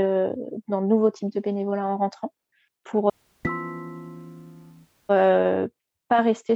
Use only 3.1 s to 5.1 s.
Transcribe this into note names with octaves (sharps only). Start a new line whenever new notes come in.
E3 F3 B3 C#4 C6 E6 B6